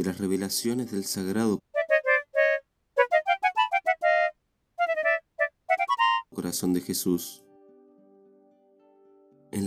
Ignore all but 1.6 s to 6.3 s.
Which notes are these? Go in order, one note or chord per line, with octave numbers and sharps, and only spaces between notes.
D5 E5
C#5 D#5
C5 D5
C#5 D#5
B4 C#5
D#5 F5
F5 G5
F#5 G#5
A5 B5
F5 G5
E5 F#5
D#5 F5
F5
E5
D#5
D5 E5
D5 E5
E5 F#5
F5 G5
B5 C#6
A#5 C6